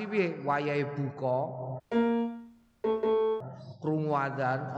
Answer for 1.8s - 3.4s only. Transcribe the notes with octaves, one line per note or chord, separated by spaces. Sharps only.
A#3
A3
A3